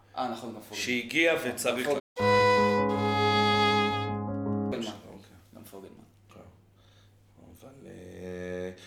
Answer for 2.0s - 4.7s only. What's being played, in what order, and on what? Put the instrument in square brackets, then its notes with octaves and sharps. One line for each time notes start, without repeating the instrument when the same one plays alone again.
[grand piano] G#2 [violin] B4
[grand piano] G#2
G#3
C#4
[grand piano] G#2 [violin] G#4
[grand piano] G#2
G#3
C#4
G#2
G#2
G#3
C#4
G#2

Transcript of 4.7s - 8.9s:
להמשיך. אוקיי. גם פוגלמן. כן. אבל אה,